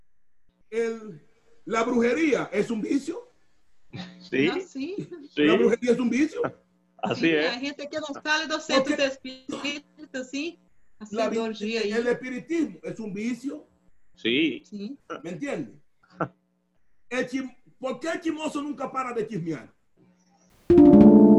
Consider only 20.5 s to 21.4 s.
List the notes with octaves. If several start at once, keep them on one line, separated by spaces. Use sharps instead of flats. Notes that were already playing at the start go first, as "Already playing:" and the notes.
F4
D4
C#4
G#3
A3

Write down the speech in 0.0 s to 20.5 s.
el, la brujería es un vicio. Sí, Ah, sí. sí, La brujería es un vicio. así es. A gente que não sale do centro Porque- espírita, assim, assim, La vi- do dia aí. el espiritismo es un vicio. Sí. ¿Me entiendes? El chim- ¿Por qué el chismoso nunca para de chismear?